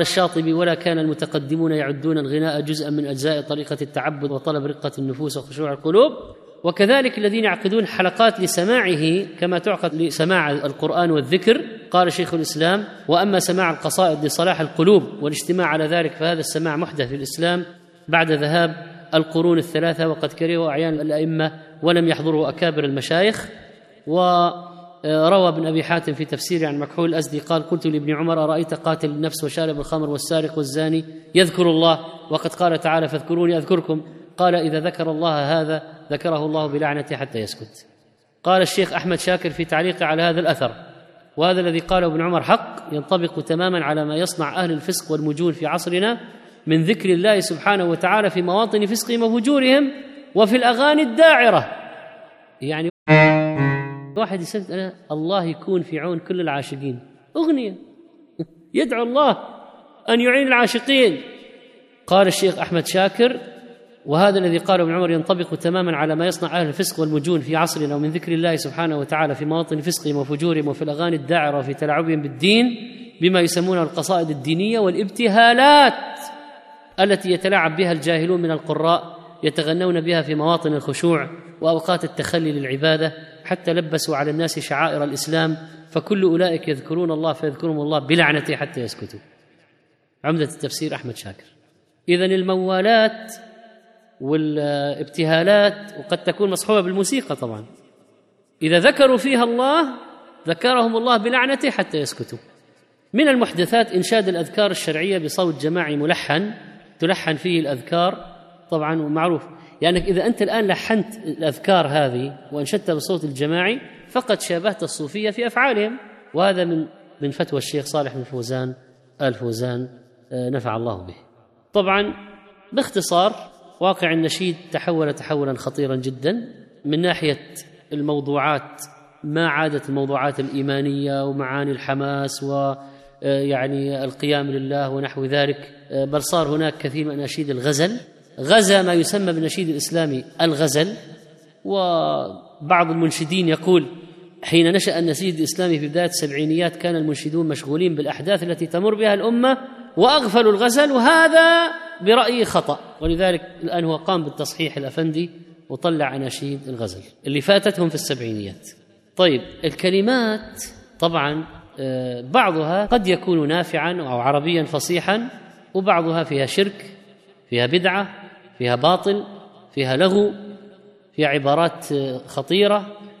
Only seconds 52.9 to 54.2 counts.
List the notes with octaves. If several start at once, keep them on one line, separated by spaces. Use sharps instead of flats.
D#3
C#3